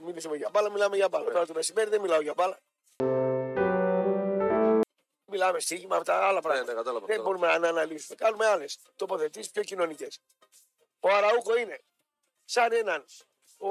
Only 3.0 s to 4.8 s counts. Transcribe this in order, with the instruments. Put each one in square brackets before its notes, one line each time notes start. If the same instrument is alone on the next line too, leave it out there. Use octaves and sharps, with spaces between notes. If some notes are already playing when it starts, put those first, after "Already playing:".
Already playing: [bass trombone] C3 [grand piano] A4 C5
[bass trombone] F#3 [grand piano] G4 B4
[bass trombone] G3
[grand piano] A4
[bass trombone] A3 [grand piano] E4 G4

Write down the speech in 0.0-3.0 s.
Μιλήσουμε για μπάλα, μιλάμε για μπάλα. Τώρα το μεσημέρι δεν μιλάω για μπάλα.